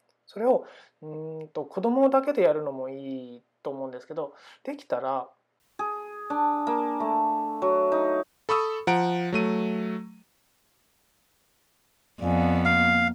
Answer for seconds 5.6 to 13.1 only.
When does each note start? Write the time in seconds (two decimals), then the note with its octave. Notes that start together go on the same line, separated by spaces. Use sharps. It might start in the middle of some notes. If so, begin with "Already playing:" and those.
5.79 G#4
6.30 D4
6.67 A#3
7.00 A3
7.62 F#3
7.92 D#4
8.49 A4 B5 C#6 D#6 E6
8.87 F3 F#5 A#5 D7
9.32 F#3 A3 D#7
12.20 F2 B3 D5 F5 G#5
12.65 A#3 F5